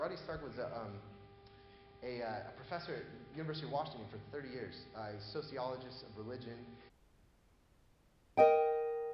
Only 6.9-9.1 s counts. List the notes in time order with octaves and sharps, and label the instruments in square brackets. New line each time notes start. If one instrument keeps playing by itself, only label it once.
[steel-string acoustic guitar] A#4 D#5 G5